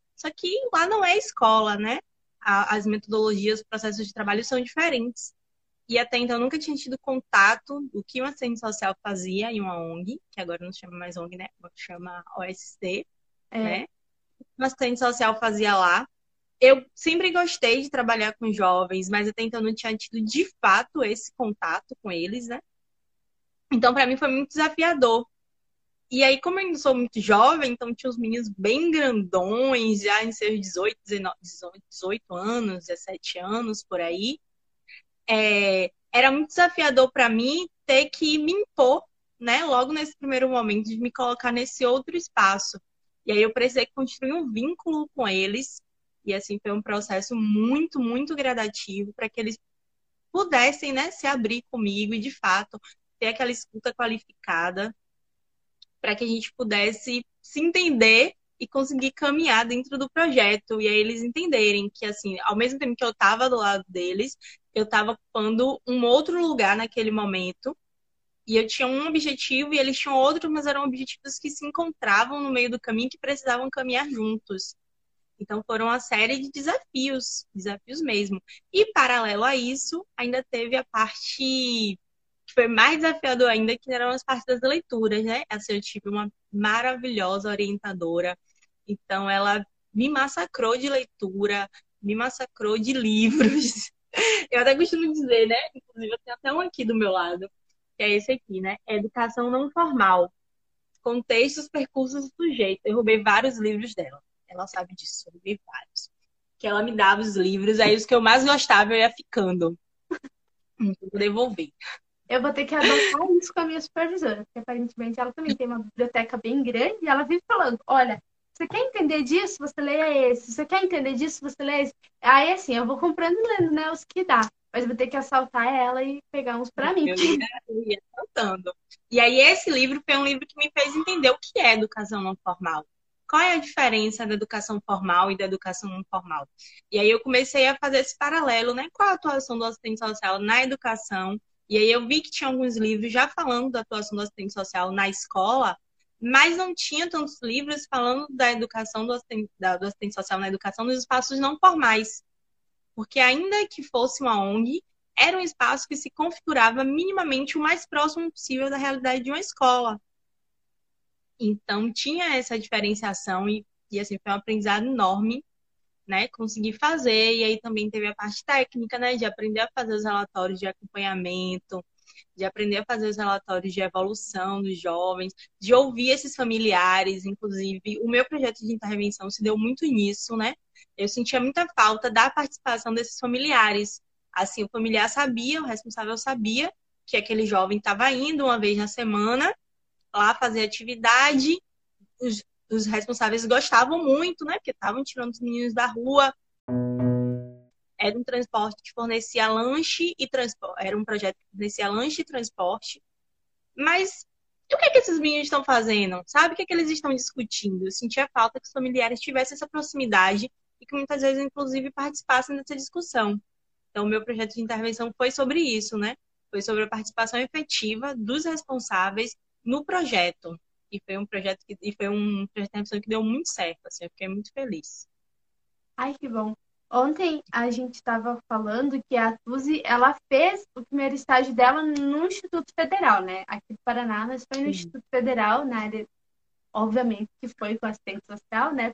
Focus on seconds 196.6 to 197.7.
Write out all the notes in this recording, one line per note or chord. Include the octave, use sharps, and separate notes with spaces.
B2
B2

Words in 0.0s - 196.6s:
Só que lá não é escola, né? As metodologias, os processos de trabalho são diferentes. E até então eu nunca tinha tido contato do que uma assistente social fazia em uma ONG, que agora não chama mais ONG, né? Chama OSC, é. né? Uma assistente social fazia lá eu sempre gostei de trabalhar com jovens, mas até então não tinha tido de fato esse contato com eles, né? Então, para mim foi muito desafiador. E aí, como eu ainda sou muito jovem, então tinha uns meninos bem grandões, já em seus 18, 19, 18 anos, 17 anos, por aí. É, era muito desafiador para mim ter que me impor, né? Logo nesse primeiro momento, de me colocar nesse outro espaço. E aí eu precisei construir um vínculo com eles e assim foi um processo muito, muito gradativo para que eles pudessem, né, se abrir comigo e de fato ter aquela escuta qualificada para que a gente pudesse se entender e conseguir caminhar dentro do projeto e aí eles entenderem que assim, ao mesmo tempo que eu estava do lado deles, eu estava ocupando um outro lugar naquele momento e eu tinha um objetivo e eles tinham outro, mas eram objetivos que se encontravam no meio do caminho que precisavam caminhar juntos. Então foram uma série de desafios, desafios mesmo. E paralelo a isso, ainda teve a parte foi mais desafiador ainda, que eram as partes das leituras, né? Assim, eu tive uma maravilhosa orientadora. Então ela me massacrou de leitura, me massacrou de livros. Eu até costumo dizer, né? Inclusive, eu tenho até um aqui do meu lado, que é esse aqui, né? Educação não formal. Contextos, percursos do sujeito. Eu roubei vários livros dela. Ela sabe disso, eu vi vários. Que ela me dava os livros, aí os que eu mais gostava eu ia ficando. Vou devolver. Eu vou ter que adotar isso com a minha supervisora, porque aparentemente ela também tem uma biblioteca bem grande e ela vive falando: olha, você quer entender disso? Você leia esse. Você quer entender disso? Você lê esse. Aí, assim, eu vou comprando e lendo, né? Os que dá. Mas vou ter que assaltar ela e pegar uns para mim. Eu eu ia assaltando. E aí, esse livro foi um livro que me fez entender o que é educação não formal qual é a diferença da educação formal e da educação não formal? E aí eu comecei a fazer esse paralelo, né? Qual a atuação do assistente social na educação? E aí eu vi que tinha alguns livros já falando da atuação do assistente social na escola, mas não tinha tantos livros falando da educação do assistente, da, do assistente social na educação nos espaços não formais. Porque ainda que fosse uma ONG, era um espaço que se configurava minimamente o mais próximo possível da realidade de uma escola. Então, tinha essa diferenciação e, e assim, foi um aprendizado enorme, né? Conseguir fazer, e aí também teve a parte técnica, né? De aprender a fazer os relatórios de acompanhamento, de aprender a fazer os relatórios de evolução dos jovens, de ouvir esses familiares, inclusive o meu projeto de intervenção se deu muito nisso, né? Eu sentia muita falta da participação desses familiares. Assim, o familiar sabia, o responsável sabia que aquele jovem estava indo uma vez na semana lá fazer atividade. Os responsáveis gostavam muito, né? Porque estavam tirando os meninos da rua,